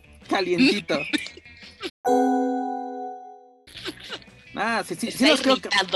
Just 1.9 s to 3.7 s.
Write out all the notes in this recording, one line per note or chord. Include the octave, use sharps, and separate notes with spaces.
C4 G#4 B4 F#5 G5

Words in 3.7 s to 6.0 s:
Ah, sí, sí, sí creo que...